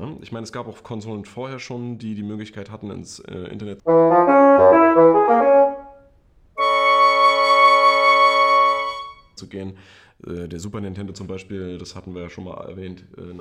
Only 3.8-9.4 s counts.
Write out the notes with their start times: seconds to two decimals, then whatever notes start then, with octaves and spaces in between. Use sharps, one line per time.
3.87 E3
4.10 F3
4.27 C#4
4.58 F#2
4.72 E4
4.95 E3
5.14 G#4
5.28 A#3
5.40 C#4
6.58 C#4 A4 D#5 B5 C#6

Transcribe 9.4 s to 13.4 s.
zu gehen. Äh, der Super Nintendo zum Beispiel, das hatten wir ja schon mal erwähnt äh, in